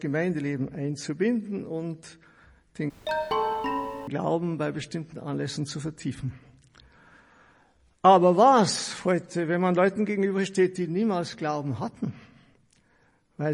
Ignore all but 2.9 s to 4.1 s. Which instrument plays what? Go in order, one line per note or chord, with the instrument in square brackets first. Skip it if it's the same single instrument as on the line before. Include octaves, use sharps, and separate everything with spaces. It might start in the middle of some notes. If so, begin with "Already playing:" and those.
[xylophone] D#5 A#5 G6
[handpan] A4 [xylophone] G5 C6 C#6
[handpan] C#4 [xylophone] B5 A#6 E7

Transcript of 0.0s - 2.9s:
Gemeindeleben einzubinden und den